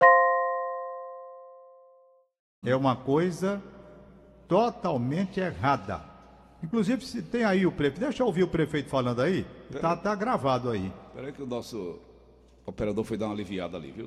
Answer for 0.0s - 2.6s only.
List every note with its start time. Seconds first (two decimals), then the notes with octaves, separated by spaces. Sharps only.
0.01 C5 F5 C6 A#6